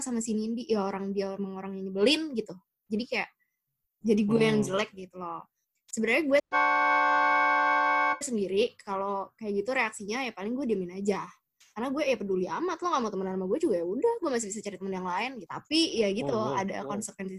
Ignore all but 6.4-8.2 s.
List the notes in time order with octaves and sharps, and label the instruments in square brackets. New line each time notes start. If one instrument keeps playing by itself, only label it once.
[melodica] D4 C5 F#5 C#6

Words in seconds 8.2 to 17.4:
sendiri kalau kayak gitu reaksinya ya paling gue diemin aja. Karena gue ya peduli amat lo gak mau temenan sama gue juga ya udah gue masih bisa cari temen yang lain gitu. Tapi ya gitu Oh, ada oh. konsekuensi